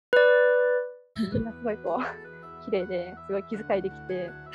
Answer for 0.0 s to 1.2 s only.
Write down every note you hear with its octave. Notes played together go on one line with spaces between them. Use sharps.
B4 D5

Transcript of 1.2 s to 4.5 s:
みんなすごいこう綺麗ですごい気遣いできて、